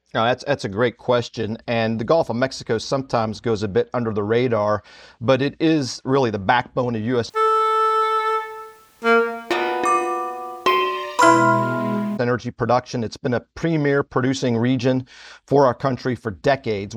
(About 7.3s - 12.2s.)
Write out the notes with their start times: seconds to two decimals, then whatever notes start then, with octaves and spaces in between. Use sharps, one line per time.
7.36 A4
9.05 A#3
9.51 B2 A#3 B3 F4
9.84 F4 D6
10.66 F#4 D5 A#5 C6 D#7 G7
11.19 B2 G#3 E4 B4 B5 C6 F6